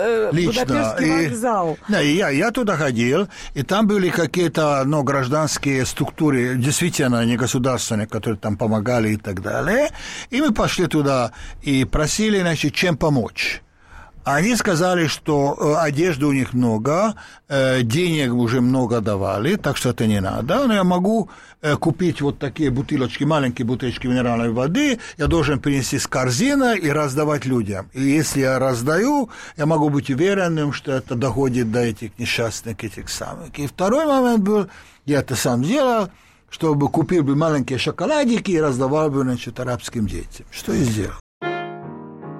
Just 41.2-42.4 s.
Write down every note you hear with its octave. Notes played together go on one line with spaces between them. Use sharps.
D#3 G#3 D#4 F4 G#4 C#5
G2 D#3 G3 A#3
D#3 G#3 C#4 F4